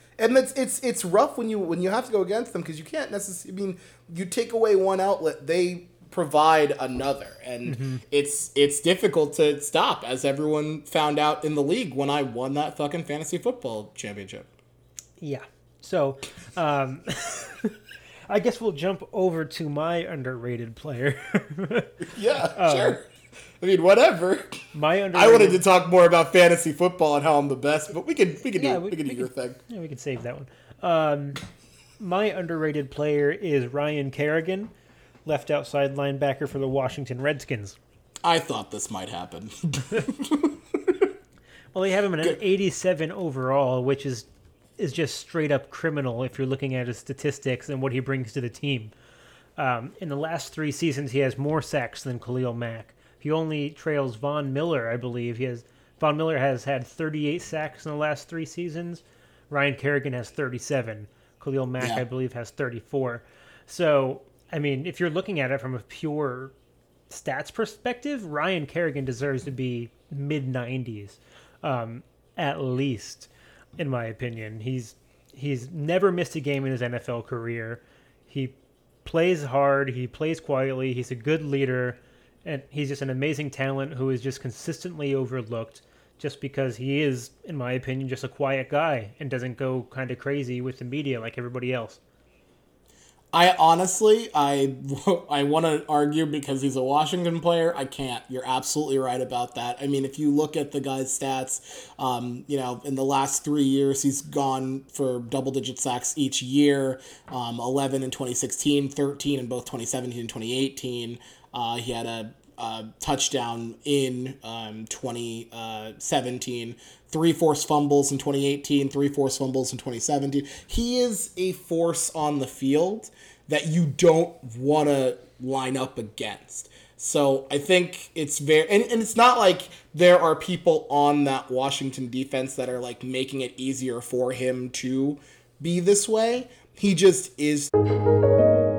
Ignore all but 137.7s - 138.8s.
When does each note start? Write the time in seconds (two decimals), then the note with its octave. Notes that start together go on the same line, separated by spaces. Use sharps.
137.73 G#2 G#4
137.90 G#4
138.06 G#2 A#4
138.23 C#5
138.38 A#3 D#5